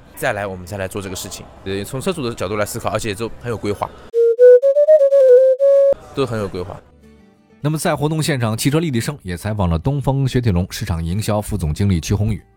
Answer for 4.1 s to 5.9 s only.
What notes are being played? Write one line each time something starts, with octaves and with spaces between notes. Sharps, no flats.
A#4
B4
C#5
D5
D#5
C#5
C#5
C5
B4
C5
C#5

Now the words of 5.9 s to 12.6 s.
都很有规划。那么，在活动现场，汽车立体声也采访了东风雪铁龙市场营销副总经理曲宏宇，